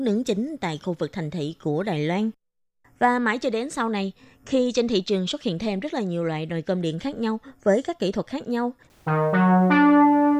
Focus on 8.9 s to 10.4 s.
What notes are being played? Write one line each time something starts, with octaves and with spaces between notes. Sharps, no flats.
D#3
F#3
D4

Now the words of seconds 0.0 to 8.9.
nướng chính tại khu vực thành thị của Đài Loan. Và mãi cho đến sau này, khi trên thị trường xuất hiện thêm rất là nhiều loại nồi cơm điện khác nhau với các kỹ thuật khác nhau,